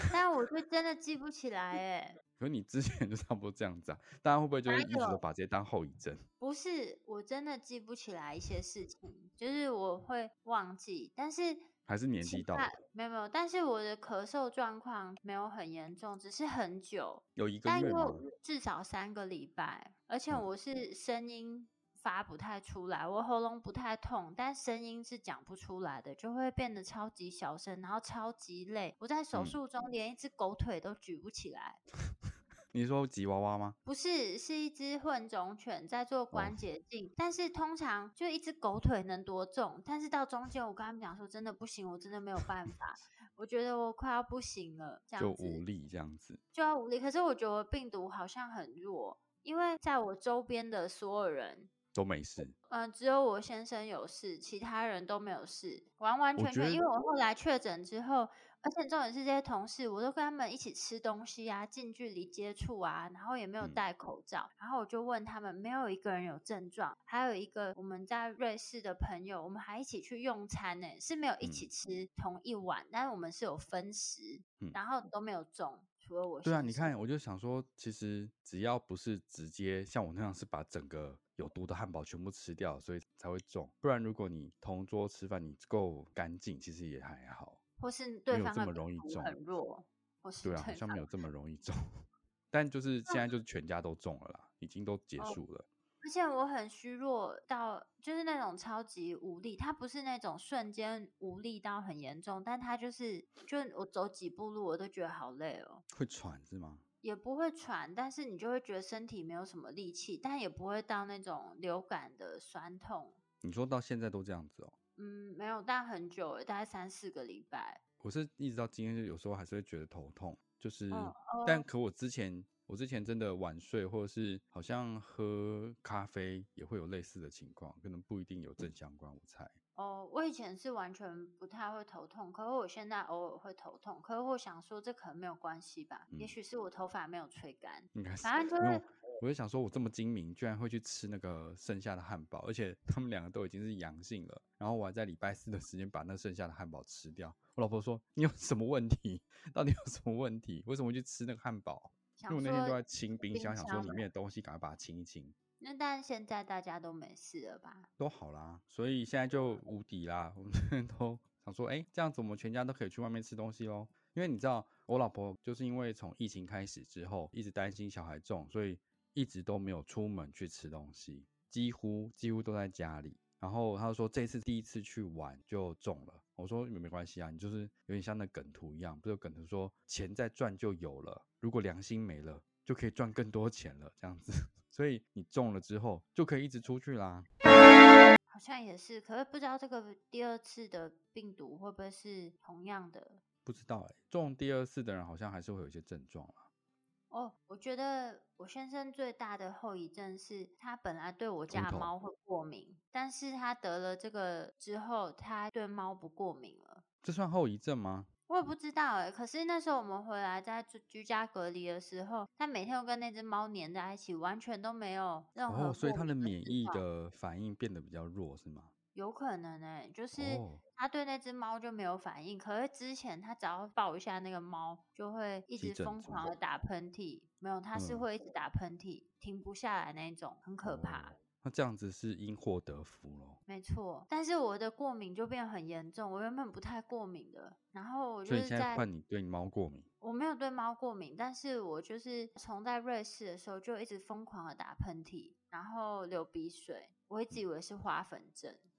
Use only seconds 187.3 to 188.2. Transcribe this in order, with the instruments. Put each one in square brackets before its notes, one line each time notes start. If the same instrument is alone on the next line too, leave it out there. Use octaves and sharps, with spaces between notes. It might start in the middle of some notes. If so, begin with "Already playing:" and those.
[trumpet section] A3 [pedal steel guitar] C#4 D#4 [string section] C#5 F5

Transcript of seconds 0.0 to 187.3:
但我就真的记不起来哎。可是你之前 就差不多这样子啊，大家会不会就是一直都把这些当后遗症？不是，我真的记不起来一些事情，就是我会忘记，但是还是年纪到了？没有没有，但是我的咳嗽状况没有很严重，只是很久，有一个但月吗？至少三个礼拜，而且嗯我是声音发不太出来，我喉咙不太痛，但声音是讲不出来的，就会变得超级小声，然后超级累。我在手嗯术中连一只狗腿都举不起来。你说吉娃娃吗？不是，是一只混种犬在哦做关节镜，但是通常就一只狗腿能多重？但是到中间，我跟他们讲说，真的不行，我真的没有办法，我觉得我快要不行了，这就样子无力这样子。就要无力。可是我觉得病毒好像很弱，因为在我周边的所有人，都没事，嗯、只有我先生有事，其他人都没有事，完完全全。因为我后来确诊之后，而且重点是这些同事，我都跟他们一起吃东西啊，近距离接触啊，然后也没有嗯戴口罩。然后我就问他们，没有一个人有症状，还有一个我们在瑞士的朋友，我们还一起去用餐呢，是没有一起嗯吃同一碗，但是我们是有分食，嗯然后都没有中，除了我。对啊，你看，，我就想说，其实只要不是直接像我那样是把整个有毒的汉堡全部吃掉，所以才会中。不然如果你同桌吃饭你够干净，其实也还好。或是对有这么容易中很弱，或是对啊，好像没有这么容易中。但就是现在就是全家都中了啦，已经都结哦束了。而且我很虚弱到就是那种超级无力，它不是那种瞬间无力到很严重，但它就是就我走几步路我都觉得好累哦，会喘是吗？也不会喘，但是你就会觉得身体没有什么力气，但也不会到那种流感的酸痛。你说到现在都这样子哦？嗯，没有，但很久了，大概三四个礼拜。我是一直到今天，就有时候还是会觉得头痛，就是，哦但可我之前，我之前真的晚睡，或者是好像喝咖啡也会有类似的情况，可能不一定有正相关，我猜。哦，我以前是完全不太会头痛，可是我现在偶尔会头痛，可是我想说这可能没有关系吧，也嗯许是我头发没有吹干。应该是，反正就是，我就想说，我这么精明，居然会去吃那个剩下的汉堡，而且他们两个都已经是阳性了，然后我还在礼拜四的时间把那剩下的汉堡吃掉。我老婆说：“你有什么问题？到底有什么问题？为什么会去吃那个汉堡？”因为我那天都在清冰箱，想说里面的东西赶快把它清一清。那但现在大家都没事了吧？都好啦，所以现在就无敌啦。我们现在都想说，哎、这样子我们全家都可以去外面吃东西喽。因为你知道，我老婆就是因为从疫情开始之后，一直担心小孩重，所以一直都没有出门去吃东西，几乎几乎都在家里。然后她说，这次第一次去玩就中了。我说没关系啊，你就是有点像那梗图一样，不是梗图说钱再赚就有了，如果良心没了，就可以赚更多钱了，这样子。所以你中了之后，就可以一直出去啦。